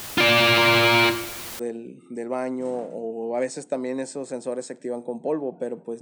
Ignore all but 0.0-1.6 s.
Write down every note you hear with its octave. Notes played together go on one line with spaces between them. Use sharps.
F4 D5